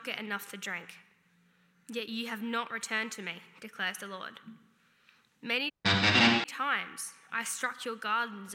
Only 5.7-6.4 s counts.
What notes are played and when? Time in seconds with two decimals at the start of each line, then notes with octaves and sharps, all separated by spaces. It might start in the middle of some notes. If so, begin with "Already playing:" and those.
5.85 G2
6.03 G#2
6.15 B2
6.20 A#2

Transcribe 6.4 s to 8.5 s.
times I struck your gardens